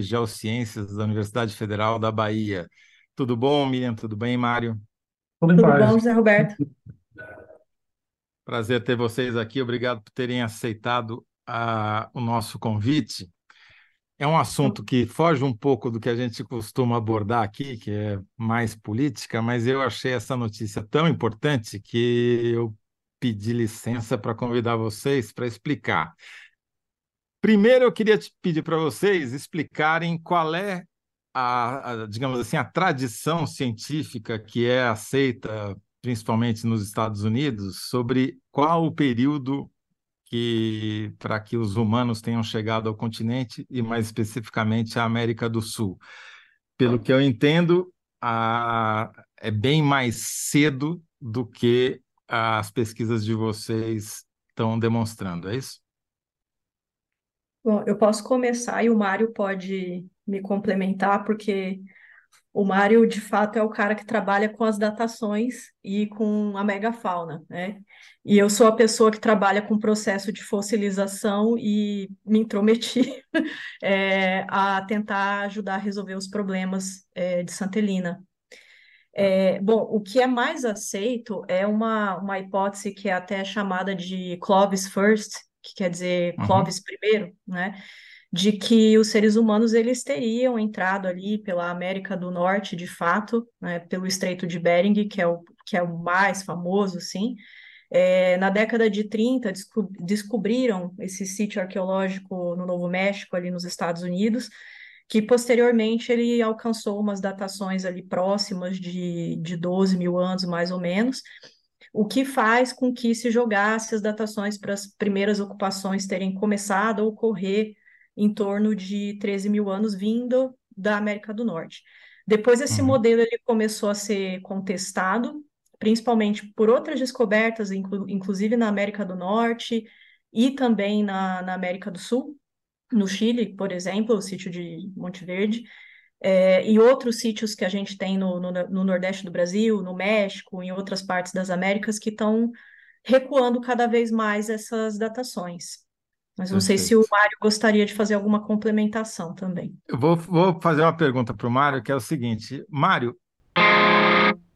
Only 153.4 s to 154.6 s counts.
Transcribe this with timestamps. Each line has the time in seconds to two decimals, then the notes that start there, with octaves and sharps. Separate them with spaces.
153.57 F3 G#3